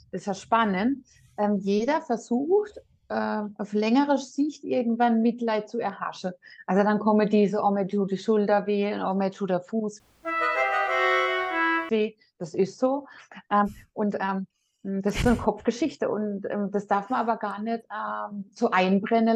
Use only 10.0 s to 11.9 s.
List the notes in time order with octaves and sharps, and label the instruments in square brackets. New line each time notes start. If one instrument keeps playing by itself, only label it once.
[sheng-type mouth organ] E4 [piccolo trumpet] E5
[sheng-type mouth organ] B4 D#5
[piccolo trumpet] G4 [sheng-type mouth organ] C5 E5
[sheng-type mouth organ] D#5 F#5
[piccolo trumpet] F#4 [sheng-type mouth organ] C5 E5
[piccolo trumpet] E4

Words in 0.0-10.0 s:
das ist ja spannend, ähm, jeder versucht äh, auf längere Sicht irgendwann Mitleid zu erhaschen. Also dann kommen diese, oh, mir tut die Schulter weh, oh, mir tut der Fuß